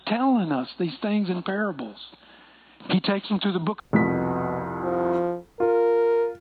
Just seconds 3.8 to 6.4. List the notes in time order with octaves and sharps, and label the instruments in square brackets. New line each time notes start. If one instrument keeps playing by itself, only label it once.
[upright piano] C2 F2 B6 [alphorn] B2
[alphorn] F3
[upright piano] F4 [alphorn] A#4